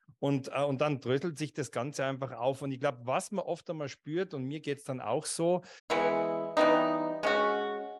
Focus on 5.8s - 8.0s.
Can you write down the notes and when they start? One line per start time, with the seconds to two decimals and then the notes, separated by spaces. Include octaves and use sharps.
5.90 E3 G#3 B3 E4
6.57 E3 G3 B3 D#4
7.23 G#3 C#4 F#4